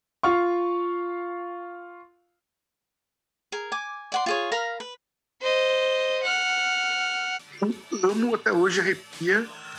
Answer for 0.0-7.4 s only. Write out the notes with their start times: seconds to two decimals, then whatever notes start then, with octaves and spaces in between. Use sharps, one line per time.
0.23 F4 F5 C#6
3.52 G#4 A#4
3.72 G#5 D6
4.12 D5 F#5 C6
4.26 F4 G#4 C#5
4.52 A#4 F5 A#5 B5
4.80 B4
5.41 C5 D#5
6.23 F#5 F6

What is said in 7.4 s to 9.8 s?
eu amo até hoje, arrepia.